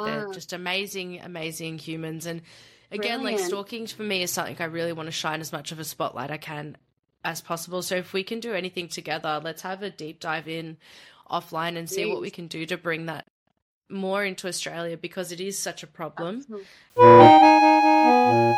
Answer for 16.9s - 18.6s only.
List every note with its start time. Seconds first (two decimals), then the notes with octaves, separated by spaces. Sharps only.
16.98 A#2 B4
17.19 D#4 G5
17.41 D#4 G#5
17.62 D#4
17.83 D#4
18.04 B3
18.26 A#2